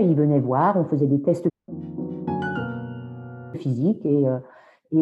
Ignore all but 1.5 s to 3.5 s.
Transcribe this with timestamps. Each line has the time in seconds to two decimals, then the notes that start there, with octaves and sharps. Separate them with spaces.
1.68 F2 D#3 A#3
1.98 F2 D#3 F#3 B3
2.26 F#2 D3 F#3 A#3 G#5
2.42 F#6
2.55 B2 A#3 F6